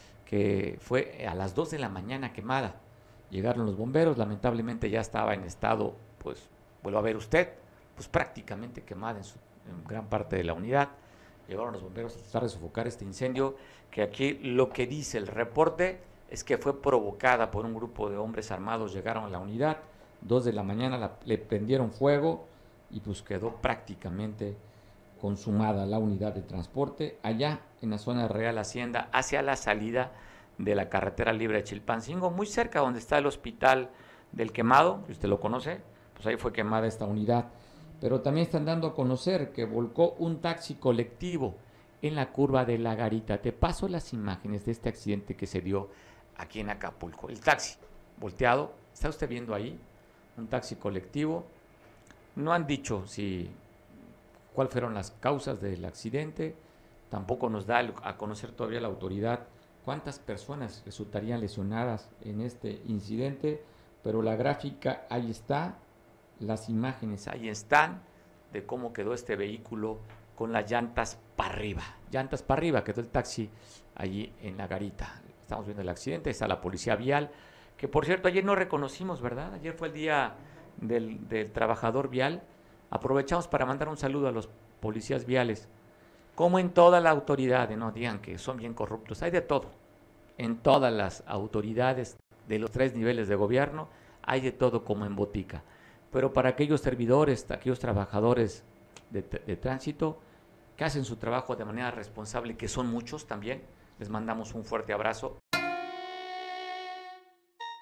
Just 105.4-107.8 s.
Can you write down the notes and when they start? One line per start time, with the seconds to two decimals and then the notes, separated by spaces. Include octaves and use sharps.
105.53 F4 F#4
107.60 A#5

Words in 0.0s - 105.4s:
que fue a las 2 de la mañana quemada. Llegaron los bomberos, lamentablemente ya estaba en estado, pues, vuelvo a ver usted, pues prácticamente quemada en su en gran parte de la unidad. Llegaron los bomberos a tratar de sofocar este incendio, que aquí lo que dice el reporte es que fue provocada por un grupo de hombres armados, llegaron a la unidad, dos de la mañana le prendieron fuego y pues quedó prácticamente consumada la unidad de transporte allá en la zona Real Hacienda hacia la salida de la carretera libre de Chilpancingo, muy cerca donde está el hospital del quemado, que usted lo conoce, pues ahí fue quemada esta unidad pero también están dando a conocer que volcó un taxi colectivo en la curva de la garita. Te paso las imágenes de este accidente que se dio aquí en Acapulco. El taxi volteado, ¿está usted viendo ahí? Un taxi colectivo. No han dicho si cuáles fueron las causas del accidente. Tampoco nos da a conocer todavía la autoridad cuántas personas resultarían lesionadas en este incidente, pero la gráfica ahí está las imágenes ahí están de cómo quedó este vehículo con las llantas para arriba. Llantas para arriba, quedó el taxi allí en la garita. Estamos viendo el accidente, está la policía vial, que por cierto ayer no reconocimos, ¿verdad? Ayer fue el día del, del trabajador vial. Aprovechamos para mandar un saludo a los policías viales. Como en toda la autoridad, no digan que son bien corruptos, hay de todo. En todas las autoridades de los tres niveles de gobierno hay de todo como en botica pero para aquellos servidores, aquellos trabajadores de, tránsito que hacen su trabajo de manera responsable, que son muchos también, les mandamos un fuerte abrazo.